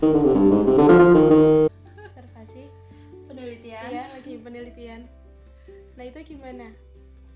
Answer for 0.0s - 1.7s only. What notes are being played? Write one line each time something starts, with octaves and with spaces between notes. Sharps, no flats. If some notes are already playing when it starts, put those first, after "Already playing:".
D#3
D3
C3
G2
G#2
C3
D3
F3
F3
D#3
D#3